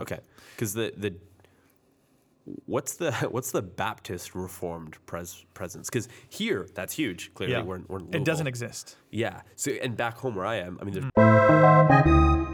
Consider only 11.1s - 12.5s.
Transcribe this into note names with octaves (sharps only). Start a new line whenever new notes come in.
A2 C5 E5 B5
D#3
D#5 F#5 C6
C#3 D#5 G5 G#5
D2 E4 D#6